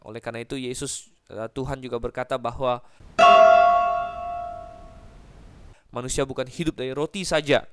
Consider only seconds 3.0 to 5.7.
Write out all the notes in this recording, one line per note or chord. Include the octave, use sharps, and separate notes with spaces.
E5 F5 C#6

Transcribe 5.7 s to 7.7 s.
manusia bukan hidup dari roti saja.